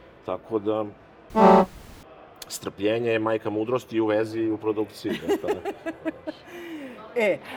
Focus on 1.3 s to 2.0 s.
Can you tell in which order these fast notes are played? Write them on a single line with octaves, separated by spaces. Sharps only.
A3 G3 F#3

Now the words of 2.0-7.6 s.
strpljenje je majka mudrosti i u vezi i u produkciji. e,